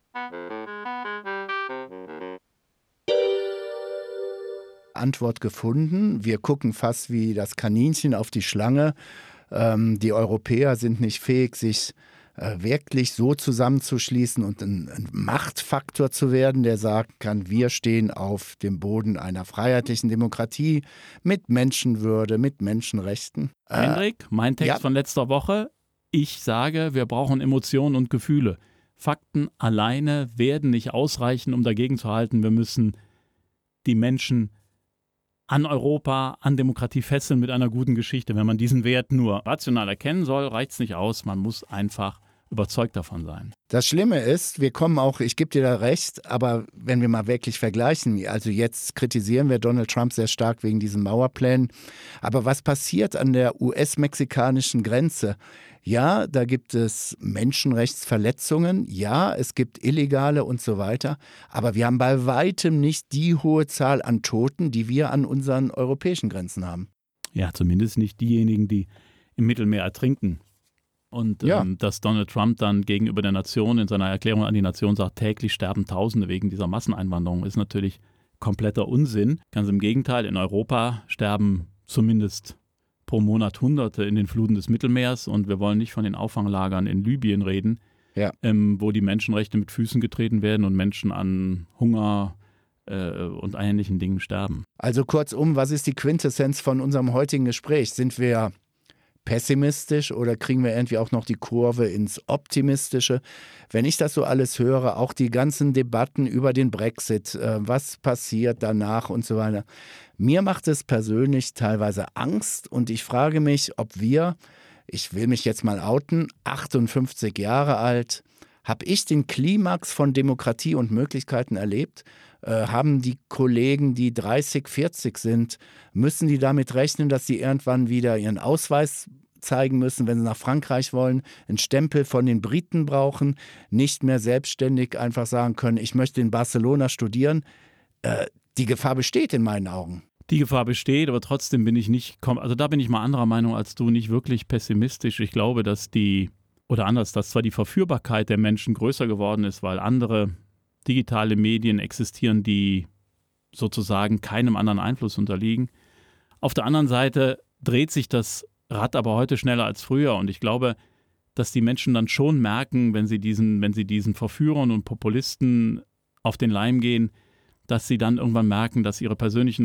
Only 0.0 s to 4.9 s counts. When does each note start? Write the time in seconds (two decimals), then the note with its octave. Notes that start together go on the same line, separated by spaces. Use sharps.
0.15 B3
0.32 F2
0.49 A2
0.66 G#3
0.85 B3
1.05 G#3
1.25 G3
1.49 G4
1.69 C3
1.89 F#2
2.06 D#2
2.20 F#2
3.08 G4 A#4 B4 D5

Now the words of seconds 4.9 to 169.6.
Antwort gefunden. Wir gucken fast wie das Kaninchen auf die Schlange. Ähm, die Europäer sind nicht fähig, sich äh, wirklich so zusammenzuschließen und ein, ein, Machtfaktor zu werden, der sagen kann, wir stehen auf dem Boden einer freiheitlichen Demokratie mit Menschenwürde, mit Menschenrechten. Äh, Hendrik, mein Text ja. von letzter Woche. Ich sage, wir brauchen Emotionen und Gefühle. Fakten alleine werden nicht ausreichen, um dagegen zu halten. Wir müssen die Menschen an Europa, an Demokratie fesseln mit einer guten Geschichte. Wenn man diesen Wert nur rational erkennen soll, reicht es nicht aus. Man muss einfach überzeugt davon sein. Das Schlimme ist, wir kommen auch, ich gebe dir da recht, aber wenn wir mal wirklich vergleichen, also jetzt kritisieren wir Donald Trump sehr stark wegen diesen Mauerplänen, aber was passiert an der US-mexikanischen Grenze? Ja, da gibt es Menschenrechtsverletzungen, ja, es gibt Illegale und so weiter, aber wir haben bei weitem nicht die hohe Zahl an Toten, die wir an unseren europäischen Grenzen haben. Ja, zumindest nicht diejenigen, die im Mittelmeer ertrinken. Und ja. ähm, dass Donald Trump dann gegenüber der Nation in seiner Erklärung an die Nation sagt, täglich sterben Tausende wegen dieser Masseneinwanderung, ist natürlich kompletter Unsinn. Ganz im Gegenteil, in Europa sterben zumindest pro Monat Hunderte in den Fluten des Mittelmeers und wir wollen nicht von den Auffanglagern in Libyen reden, ja. ähm, wo die Menschenrechte mit Füßen getreten werden und Menschen an Hunger äh, und ähnlichen Dingen sterben. Also kurzum, was ist die Quintessenz von unserem heutigen Gespräch? Sind wir pessimistisch oder kriegen wir irgendwie auch noch die Kurve ins Optimistische? Wenn ich das so alles höre, auch die ganzen Debatten über den Brexit, äh, was passiert danach und so weiter, mir macht es persönlich teilweise Angst und ich frage mich, ob wir, ich will mich jetzt mal outen, 58 Jahre alt, habe ich den Klimax von Demokratie und Möglichkeiten erlebt? Äh, haben die Kollegen, die 30, 40 sind, müssen die damit rechnen, dass sie irgendwann wieder ihren Ausweis zeigen müssen, wenn sie nach Frankreich wollen, einen Stempel von den Briten brauchen, nicht mehr selbstständig einfach sagen können, ich möchte in Barcelona studieren. Äh, die Gefahr besteht in meinen Augen. Die Gefahr besteht, aber trotzdem bin ich nicht, also da bin ich mal anderer Meinung als du, nicht wirklich pessimistisch. Ich glaube, dass die oder anders, dass zwar die Verführbarkeit der Menschen größer geworden ist, weil andere digitale Medien existieren, die sozusagen keinem anderen Einfluss unterliegen. Auf der anderen Seite dreht sich das Rad aber heute schneller als früher und ich glaube, dass die Menschen dann schon merken, wenn sie diesen, wenn sie diesen Verführern und Populisten auf den Leim gehen, dass sie dann irgendwann merken, dass ihre persönlichen